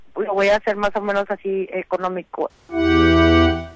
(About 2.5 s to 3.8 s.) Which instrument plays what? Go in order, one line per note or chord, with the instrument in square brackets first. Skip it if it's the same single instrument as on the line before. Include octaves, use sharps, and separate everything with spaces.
[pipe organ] E2 G4 F#5 [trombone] E4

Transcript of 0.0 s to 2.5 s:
lo voy a hacer más o menos así económico.